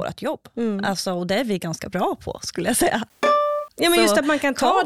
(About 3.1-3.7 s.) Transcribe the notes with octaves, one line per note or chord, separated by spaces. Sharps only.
D5